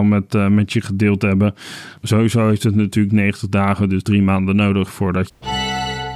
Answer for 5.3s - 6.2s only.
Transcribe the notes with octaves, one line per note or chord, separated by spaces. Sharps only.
C2 A4 F#5 F#6 B6